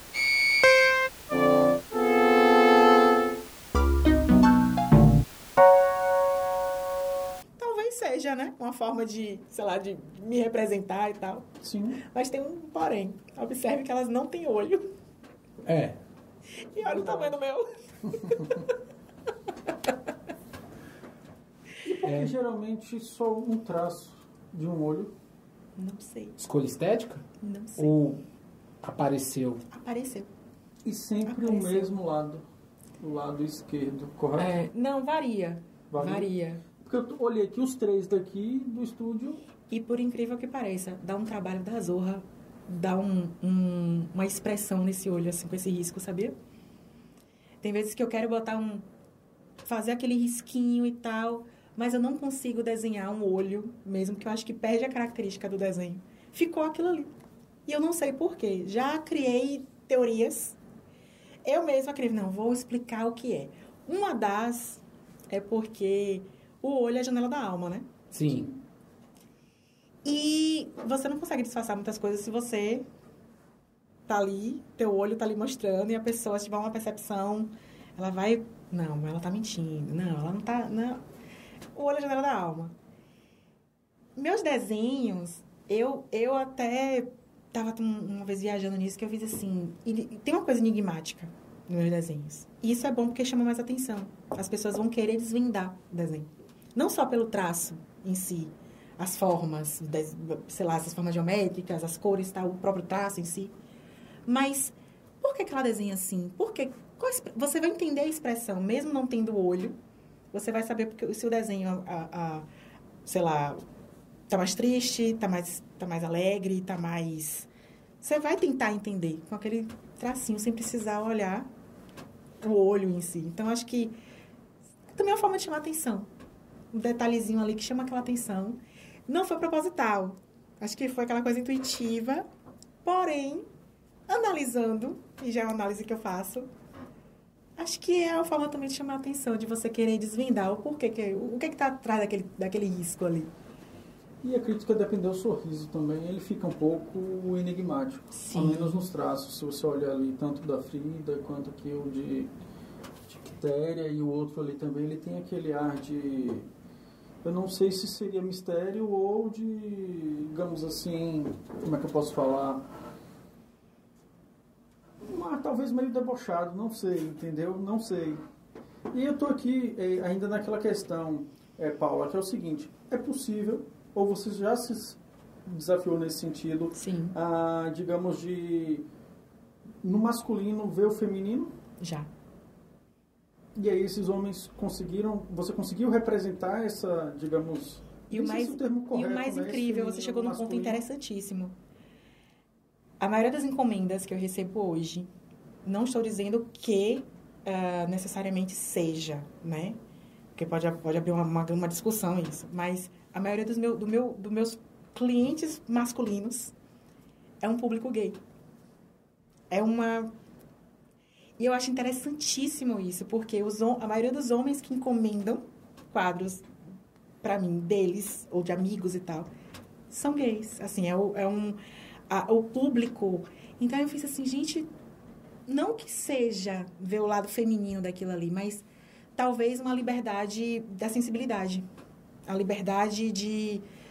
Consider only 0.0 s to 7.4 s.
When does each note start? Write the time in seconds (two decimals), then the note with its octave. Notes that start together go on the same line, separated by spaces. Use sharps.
0.15 C#7 D7
0.63 C5
1.31 F2 D3 C4 D5
1.94 B3 C4 F4 G#4 A4
3.75 C#2 B5 D6 F6
4.05 G#1 D#4 D#5
4.29 C3 F#3 B3
4.43 A5 C#6 E6 F#6 G6
4.77 F5 G#5
4.92 A1 A#2 D3 D#3 A3
5.57 C#5 F#5 A#5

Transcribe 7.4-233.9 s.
Talvez seja, né, uma forma de, sei lá, de me representar e tal. Sim. Mas tem um porém. Observe que elas não têm olho. É. E olha o tamanho do meu. E por que É. geralmente só um traço de um olho? Não sei, Escolha estética? não sei. Ou apareceu? Apareceu. E sempre o mesmo lado. O lado esquerdo, correto? É, não, varia. Varia? Varia. Porque eu olhei aqui os três daqui do estúdio. E por incrível que pareça, dá um trabalho da zorra, dá um, um- uma expressão nesse olho, assim, com esse risco, sabia? Tem vezes que eu quero botar um. fazer aquele risquinho e tal, mas eu não consigo desenhar um olho, mesmo que eu acho que perde a característica do desenho. Ficou aquilo ali. E eu não sei porquê. Já criei teorias. Eu mesma criei, não, vou explicar o que é. Uma das é porque o olho é a janela da alma, né? Sim. E você não consegue disfarçar muitas coisas se você tá ali, teu olho tá ali mostrando e a pessoa se tiver uma percepção, ela vai, não, ela tá mentindo. Não, ela não tá, não. O olho é a janela da alma. Meus desenhos, eu eu até tava um- uma vez viajando nisso que eu fiz assim, e e tem uma coisa enigmática nos meus desenhos. E isso é bom porque chama mais atenção. As pessoas vão querer desvendar o desenho. Não só pelo traço em si, as formas, sei lá, essas formas geométricas, as cores, tal, o próprio traço em si. Mas por que, que ela desenha assim? Por que, você vai entender a expressão, mesmo não tendo olho. Você vai saber porque se o desenho, a, a- sei lá, tá mais triste, tá mais, tá mais alegre, tá mais. Você vai tentar entender com aquele tracinho sem precisar olhar o olho em si. Então acho que também é uma forma de chamar atenção. Um detalhezinho ali que chama aquela atenção. Não foi proposital. Acho que foi aquela coisa intuitiva. Porém, analisando, e já é uma análise que eu faço, acho que é uma forma também de chamar atenção, de você querer desvendar o porquê, que, o que está atrás daquele, daquele risco ali. E a crítica depender do sorriso também, ele fica um pouco enigmático. Sim. Ao menos nos traços, se você olhar ali, tanto da Frida quanto aqui o de, de Quitéria e o outro ali também, ele tem aquele ar de. Eu não sei se seria mistério ou de, digamos assim, como é que eu posso falar? Ar talvez meio debochado, não sei, entendeu? Não sei. E eu tô aqui eh, ainda naquela questão, eh, Paula, que é o seguinte: é possível, ou você já se desafiou nesse sentido, Sim, a, digamos, de no masculino ver o feminino? já. E aí esses homens conseguiram, você conseguiu representar essa, digamos, E o mais, se o termo e correto, o mais né, incrível, você chegou num ponto masculino. interessantíssimo. A maioria das encomendas que eu recebo hoje, não estou dizendo que uh, necessariamente seja, né? Porque pode, pode abrir uma, uma, uma discussão isso. Mas a maioria dos meu, do meu, dos meus clientes masculinos é um público gay. É uma. E eu acho interessantíssimo isso, porque os, a maioria dos homens que encomendam quadros para mim, deles, ou de amigos e tal, são gays. Assim, é, o, é um. A, o público. Então eu fiz assim, gente, não que seja ver o lado feminino daquilo ali, mas talvez uma liberdade da sensibilidade. A liberdade de.